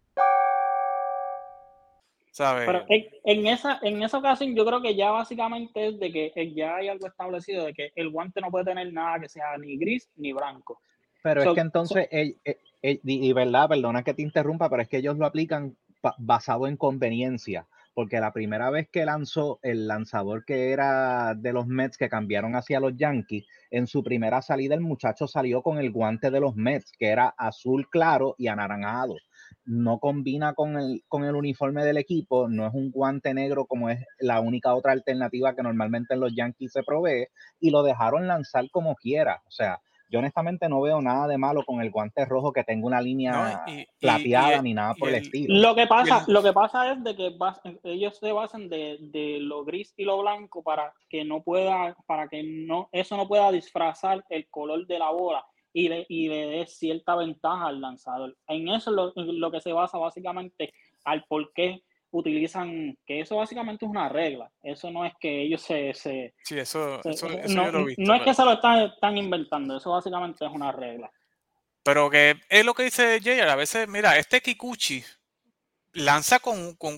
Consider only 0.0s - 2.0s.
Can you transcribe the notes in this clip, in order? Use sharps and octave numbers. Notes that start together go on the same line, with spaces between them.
C#5 F#5 G5 D6